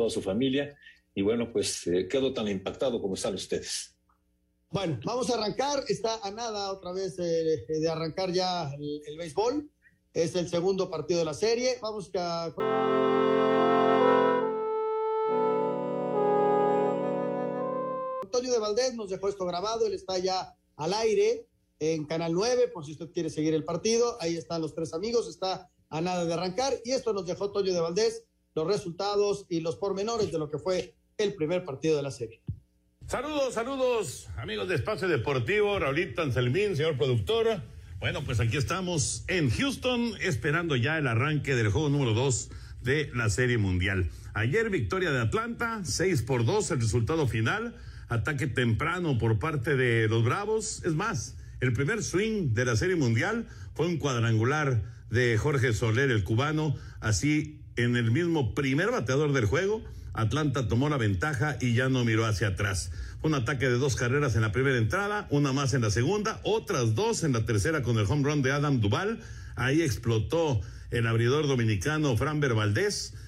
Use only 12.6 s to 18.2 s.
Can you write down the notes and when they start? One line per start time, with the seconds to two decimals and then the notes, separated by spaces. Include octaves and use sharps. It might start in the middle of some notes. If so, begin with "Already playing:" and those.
Already playing: C3 F3 A3 C4
12.70 G4
13.57 F4
13.99 B4
14.42 A4
15.28 D3 F#3 B3
16.14 G#4
17.57 C5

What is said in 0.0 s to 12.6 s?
toda su familia y bueno, pues eh, quedo tan impactado como están ustedes. Bueno, vamos a arrancar, está a nada otra vez eh, de arrancar ya el béisbol. Es el segundo partido de la serie. Vamos a,